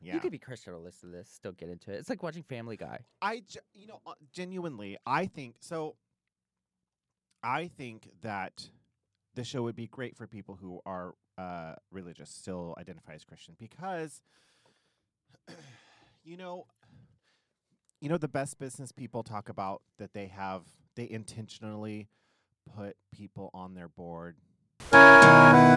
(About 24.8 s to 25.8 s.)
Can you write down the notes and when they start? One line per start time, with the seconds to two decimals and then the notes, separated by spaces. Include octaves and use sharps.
24.92 C#3 E4 A#4 C#5 G#5
25.22 B2 D#3
25.52 E4 B4 F#5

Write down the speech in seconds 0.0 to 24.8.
You. You could be Christian or listen to this, still get into it. It's like watching Family Guy. I, you know, uh, genuinely, I think so. I think that the show would be great for people who are uh, religious, still identify as Christian, because, you know, you know, the best business people talk about that they have, they intentionally put people on their board